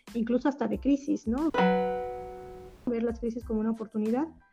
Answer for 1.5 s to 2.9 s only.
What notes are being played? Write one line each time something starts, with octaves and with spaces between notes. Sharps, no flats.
F#3 B4